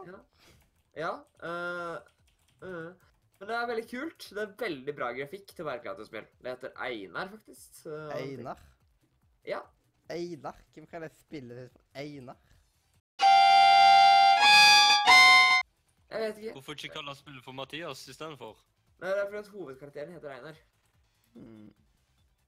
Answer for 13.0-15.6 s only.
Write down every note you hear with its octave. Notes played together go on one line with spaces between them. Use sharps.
F5 G5
G#5 D6
F#5 C6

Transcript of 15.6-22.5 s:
jeg vet ikke. Hvorfor ikke kalle spillet for Mathias istedenfor? Det er fordi at hovedkarakteren heter Einar. Hmm.